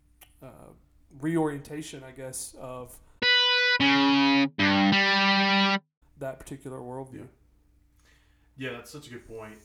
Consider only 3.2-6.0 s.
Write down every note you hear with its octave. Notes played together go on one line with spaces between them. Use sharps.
B4
C#3
G2
G3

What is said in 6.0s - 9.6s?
that particular worldview. Yeah, that's such a good point.